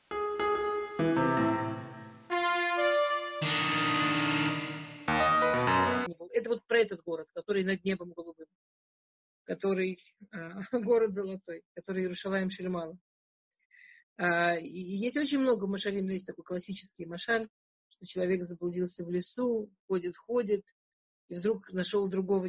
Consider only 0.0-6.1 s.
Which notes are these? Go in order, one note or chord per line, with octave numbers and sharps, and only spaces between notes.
G#4
G#4
G#4
E3
C3
A2
F4
D5
D#3 D4
D#2
D#5
B4
B2
F#2
B3